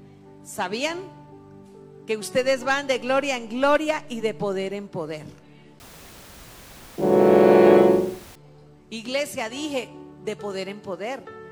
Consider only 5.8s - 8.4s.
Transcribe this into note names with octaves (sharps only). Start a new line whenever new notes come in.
A#2 D3 E3 F#3 G#3 F4